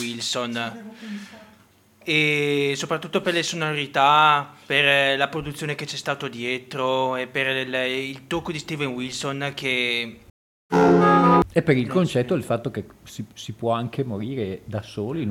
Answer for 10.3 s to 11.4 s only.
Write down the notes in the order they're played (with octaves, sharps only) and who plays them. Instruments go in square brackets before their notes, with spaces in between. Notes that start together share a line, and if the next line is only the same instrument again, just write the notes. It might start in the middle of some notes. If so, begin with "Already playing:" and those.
[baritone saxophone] C#2 [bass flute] F3 [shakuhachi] A4
[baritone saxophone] C#4 [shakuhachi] G4 [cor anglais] G#4
[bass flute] F3 [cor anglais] B3 [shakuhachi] G#4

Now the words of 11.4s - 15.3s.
E per il concetto il fatto che si, si può anche morire da soli in